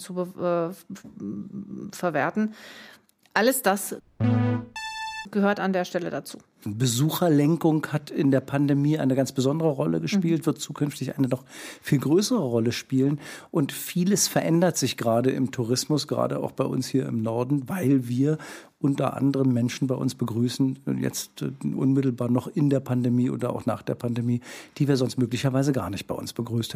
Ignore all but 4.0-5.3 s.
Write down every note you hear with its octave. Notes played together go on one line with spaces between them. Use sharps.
A2 B3
A5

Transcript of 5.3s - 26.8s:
gehört an der Stelle dazu. Besucherlenkung hat in der Pandemie eine ganz besondere Rolle gespielt, mhm. wird zukünftig eine noch viel größere Rolle spielen. Und vieles verändert sich gerade im Tourismus, gerade auch bei uns hier im Norden, weil wir unter anderem Menschen bei uns begrüßen, jetzt äh, unmittelbar noch in der Pandemie oder auch nach der Pandemie, die wir sonst möglicherweise gar nicht bei uns begrüßt